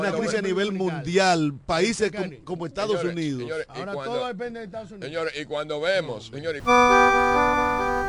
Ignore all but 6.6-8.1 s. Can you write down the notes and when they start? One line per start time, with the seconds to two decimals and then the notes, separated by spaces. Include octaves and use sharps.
6.67 B3 D6
6.90 G4
7.12 B3
7.34 D4
7.56 B3
7.79 G4